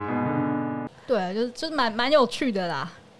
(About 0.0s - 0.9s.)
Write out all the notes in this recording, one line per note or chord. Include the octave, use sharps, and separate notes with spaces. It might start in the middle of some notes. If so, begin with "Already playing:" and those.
Already playing: G#2
B2
D3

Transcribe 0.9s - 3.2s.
对，就是就是蛮蛮有趣的啦。